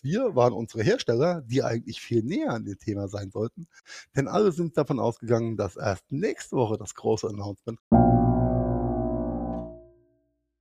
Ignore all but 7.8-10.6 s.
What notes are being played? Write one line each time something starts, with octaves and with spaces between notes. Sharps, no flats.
A#1 B2 F5 G5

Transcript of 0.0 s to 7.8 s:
wir waren unsere Hersteller, die eigentlich viel näher an dem Thema sein sollten. Denn alle sind davon ausgegangen, dass erst nächste Woche das große Announcement